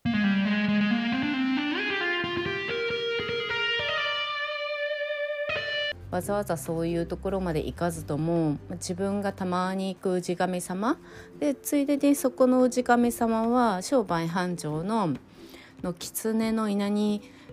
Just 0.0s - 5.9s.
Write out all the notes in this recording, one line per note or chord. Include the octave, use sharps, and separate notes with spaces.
A#3
G#3
G3
G#3
G#3
G#3
A#3
C4
D4
C4
D4
G#4
G4
F4
F4
F4
G4
A#4
A#4
G#4
A#4
G#4
A#4
D5
D#5
D5
D#5
D5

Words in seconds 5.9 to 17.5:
わざわざそういうところまで行かずとも自分がたまに行く氏神様でついでにそこの氏神様は商売繁盛のの狐の稲荷